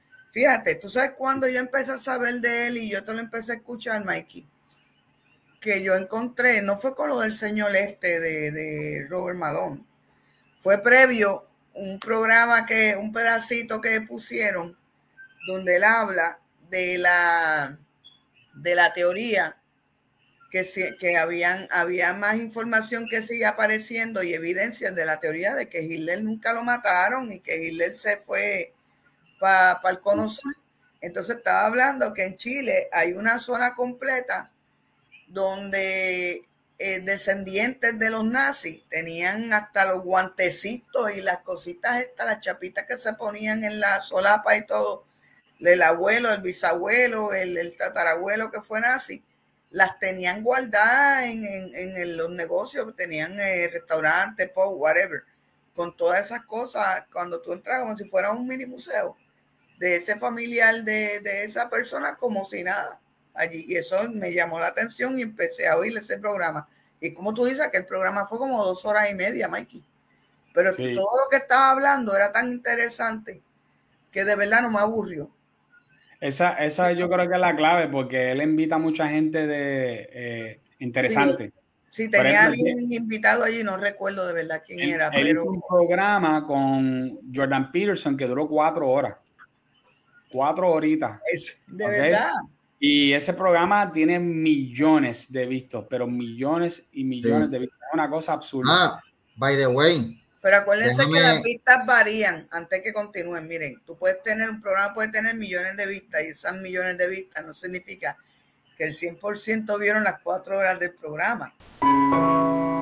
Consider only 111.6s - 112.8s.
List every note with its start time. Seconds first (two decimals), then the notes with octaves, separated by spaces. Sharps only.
111.82 C#3 B5
112.12 E3 C#6